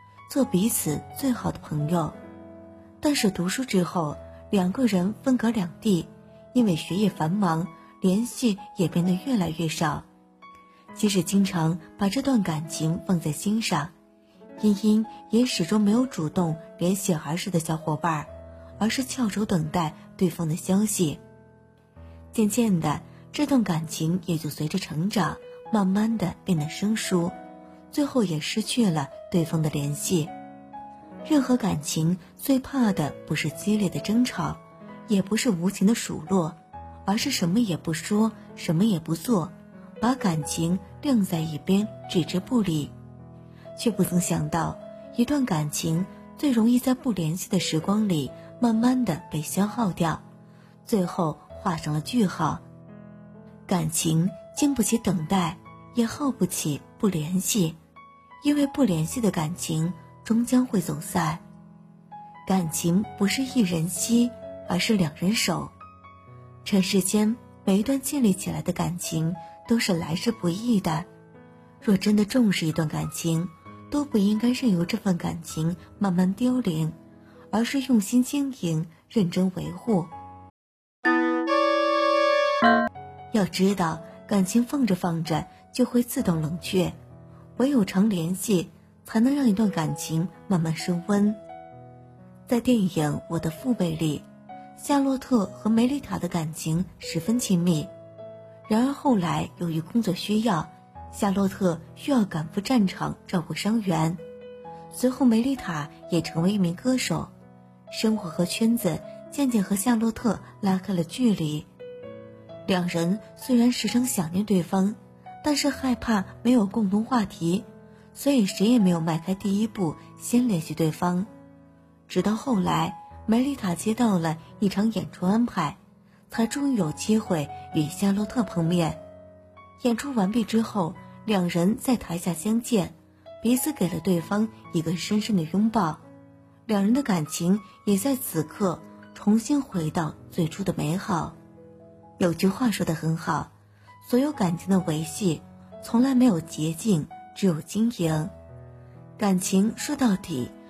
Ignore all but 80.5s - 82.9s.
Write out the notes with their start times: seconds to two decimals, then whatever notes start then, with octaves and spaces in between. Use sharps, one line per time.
81.05 B3 E4 A6
81.48 C#5 D5
82.62 A2 A#3 F#4 F5 G6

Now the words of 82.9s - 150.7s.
要知道，感情放着放着就会自动冷却，唯有常联系，才能让一段感情慢慢升温。在电影《我的父辈》里，夏洛特和梅丽塔的感情十分亲密。然而后来由于工作需要，夏洛特需要赶赴战场照顾伤员，随后梅丽塔也成为一名歌手，生活和圈子渐渐和夏洛特拉开了距离。两人虽然时常想念对方，但是害怕没有共同话题，所以谁也没有迈开第一步先联系对方。直到后来，梅丽塔接到了一场演出安排，才终于有机会与夏洛特碰面。演出完毕之后，两人在台下相见，彼此给了对方一个深深的拥抱，两人的感情也在此刻重新回到最初的美好。有句话说的很好，所有感情的维系，从来没有捷径，只有经营。感情说到底。